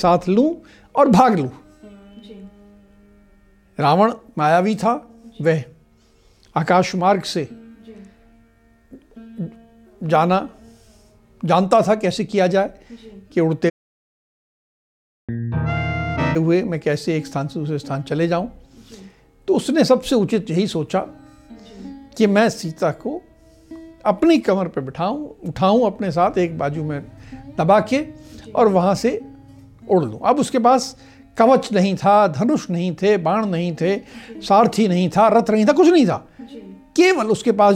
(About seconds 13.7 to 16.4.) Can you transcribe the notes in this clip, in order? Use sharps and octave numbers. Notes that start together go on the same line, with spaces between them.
A#2
E2 D#3
F5
C#3 E3 B3 D4 D#4 E5